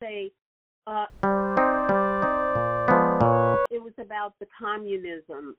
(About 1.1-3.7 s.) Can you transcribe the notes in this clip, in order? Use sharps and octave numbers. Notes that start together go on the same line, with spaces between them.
G3 C5 D5
C4 D#4
G3
C4 D#4
A#2
F3 G#3 B3
A#2 B4 C#5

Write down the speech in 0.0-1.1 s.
say uh,